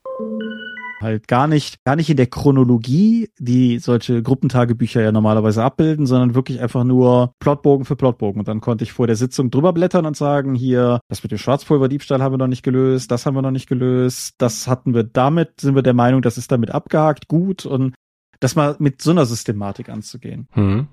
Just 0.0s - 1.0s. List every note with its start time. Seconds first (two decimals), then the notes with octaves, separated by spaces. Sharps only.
0.05 C5
0.19 A3
0.41 F#6
0.77 B5